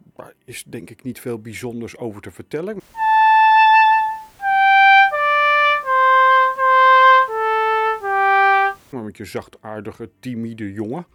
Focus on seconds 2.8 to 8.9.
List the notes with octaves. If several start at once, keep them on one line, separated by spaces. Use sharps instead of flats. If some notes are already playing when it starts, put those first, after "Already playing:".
A5
G5
D5
C5
C5
A4
G4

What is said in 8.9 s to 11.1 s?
Maar met je zachtaardige, timide jongen.